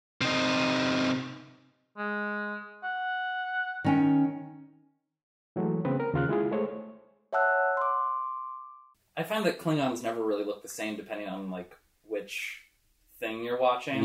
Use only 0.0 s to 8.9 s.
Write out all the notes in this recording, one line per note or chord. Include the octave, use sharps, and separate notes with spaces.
C3 D#4
G#3
F#5
D#3 C#4 G5
E3 F#3 G#3 A3
C#3 B3 C4 B4
A#4
D#2 C#3 F4 F6 F#6
G#3 E4 F4 G#4
G#3 A3 C5 C#5
C#5 E5 F#5 A5 E6 F#6
C6 D6